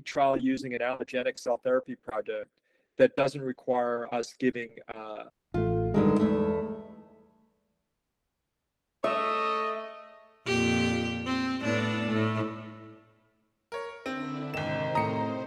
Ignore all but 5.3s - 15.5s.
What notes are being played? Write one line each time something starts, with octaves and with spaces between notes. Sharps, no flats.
A1 A3 F4
G2 D3 D#3 G3 G#3
E2 A3
A3 C#5 D#5 E5
F2 A#2 G4
C4
A2 B3 D4
A2 A3
A#4 C#5
D3 C4 D4 E4
G#1 C3 D#3 C5 E7
A2 A#5 D#6 C#7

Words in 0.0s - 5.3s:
trial using an allogeneic cell therapy project that doesn't require us giving uh,